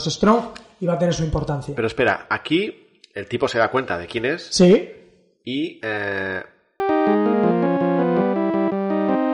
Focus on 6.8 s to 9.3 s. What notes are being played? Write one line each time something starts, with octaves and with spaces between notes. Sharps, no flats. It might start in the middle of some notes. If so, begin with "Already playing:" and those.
Already playing: G4
D#4
G#3
A#3
F3
C#4
F3
B3
G3
E4
G3
G3
D#4
C4